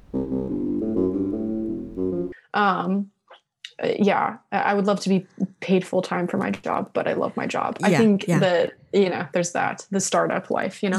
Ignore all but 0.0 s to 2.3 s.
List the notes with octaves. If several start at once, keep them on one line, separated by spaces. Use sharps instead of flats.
C2
C2
G1
A2
F#2
G2
A2
E1
F#2
F3